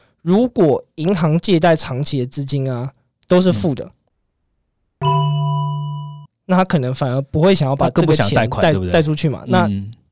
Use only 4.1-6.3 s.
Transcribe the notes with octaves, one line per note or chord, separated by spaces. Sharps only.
D3 B5 F#7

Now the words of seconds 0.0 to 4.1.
如果银行借贷长期的资金啊都是负的，